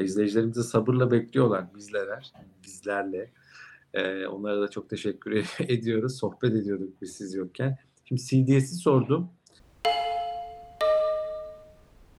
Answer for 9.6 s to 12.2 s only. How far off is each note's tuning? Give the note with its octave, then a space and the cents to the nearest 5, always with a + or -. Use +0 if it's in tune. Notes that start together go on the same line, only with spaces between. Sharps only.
A4 -5 F5 +0 G#5 +5
A4 +0 D#5 +0 D6 +25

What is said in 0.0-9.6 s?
İzleyicilerimiz de sabırla bekliyorlar bizler, bizlerle. Ee, onlara da çok teşekkür ediyoruz. Sohbet ediyorduk biz siz yokken. Şimdi CDS'i sordum.